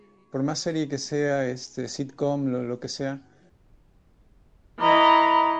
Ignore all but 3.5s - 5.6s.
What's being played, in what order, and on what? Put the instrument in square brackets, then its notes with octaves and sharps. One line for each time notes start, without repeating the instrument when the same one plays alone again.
[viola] E3 D#5 [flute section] A#5 B5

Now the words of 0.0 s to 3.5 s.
por más serie que sea, este sitcom, lo, lo que sea,